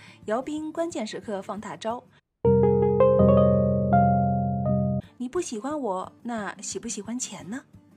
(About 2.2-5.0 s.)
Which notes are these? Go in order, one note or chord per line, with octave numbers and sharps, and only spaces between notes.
F2 C3 G3 A#4
G#4
G#4
C5
F2 C3 G3 D#5
C#5
D#5
F2 C3 G3 F5
F2 C3 G3 D#5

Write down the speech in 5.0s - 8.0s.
：“你不喜欢我，那喜不喜欢钱呢？”